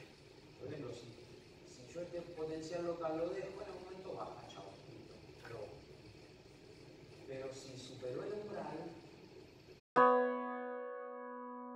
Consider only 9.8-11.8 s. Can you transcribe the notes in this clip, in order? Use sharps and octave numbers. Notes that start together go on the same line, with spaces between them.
B3 C#5